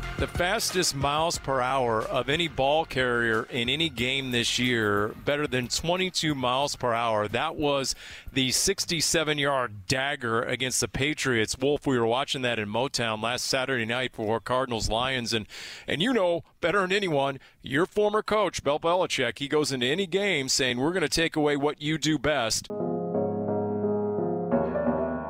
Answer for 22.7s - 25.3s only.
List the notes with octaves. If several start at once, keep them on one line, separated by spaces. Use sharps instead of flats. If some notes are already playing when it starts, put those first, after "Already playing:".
Already playing: G#2 G#3
F3
G#2 C#5
G#2
G#3
F3
D#2 C#5
D5
D#2
E5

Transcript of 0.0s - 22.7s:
the fastest miles per hour of any ball carrier in any game this year, better than 22 miles per hour. That was the 67 yard dagger against the Patriots. Wolf, we were watching that in Motown last Saturday night for Cardinals Lions. And, and you know better than anyone, your former coach, Bill Belichick, he goes into any game saying, We're going to take away what you do best.